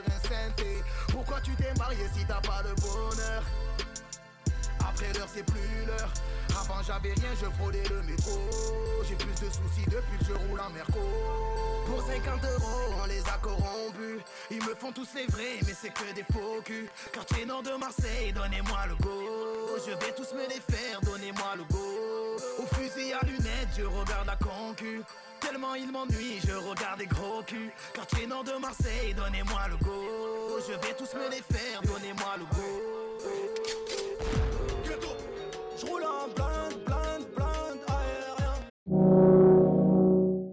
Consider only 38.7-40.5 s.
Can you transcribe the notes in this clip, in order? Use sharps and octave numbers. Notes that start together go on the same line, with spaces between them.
D#2 C3 D#3 F#3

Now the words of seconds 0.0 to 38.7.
un synthé. Pourquoi tu t'es marié si t'as pas de bonheur? Après l'heure, c'est plus l'heure. Avant, j'avais rien, je fraudais le métro. J'ai plus de soucis depuis que je roule en Merco. Pour 50 euros, on les a corrompus. Ils me font tous les vrais, mais c'est que des faux culs. Quartier nord de Marseille, donnez-moi le go. Je vais tous me les faire, donnez-moi le go. Au fusil à lunettes, je regarde la concu. Tellement il m'ennuie, je regarde des gros culs. Quartier nord de Marseille, donnez-moi le go. Je vais tous me les faire, donnez-moi le go. J'roule en blind, blind, blind aérien.